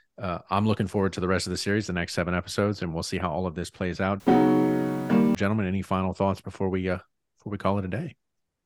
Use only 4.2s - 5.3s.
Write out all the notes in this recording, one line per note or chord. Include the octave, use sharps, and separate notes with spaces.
C#3 F#3 B3 D#4 F#4
D#3 G3 A#3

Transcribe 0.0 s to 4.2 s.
Uh, I'm looking forward to the rest of the series, the next seven episodes, and we'll see how all of this plays out.